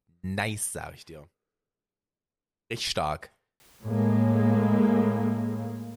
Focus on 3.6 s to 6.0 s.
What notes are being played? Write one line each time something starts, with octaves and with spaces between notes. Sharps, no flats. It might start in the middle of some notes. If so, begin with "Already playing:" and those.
A2 G#3 A#3